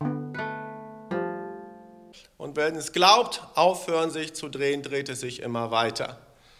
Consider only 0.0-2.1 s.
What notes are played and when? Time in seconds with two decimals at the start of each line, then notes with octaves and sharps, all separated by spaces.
0.01 D3 B3
0.34 A3 B4
1.11 F3 G3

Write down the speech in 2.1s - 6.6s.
Und wenn es glaubt, aufhören sich zu drehen, dreht es sich immer weiter.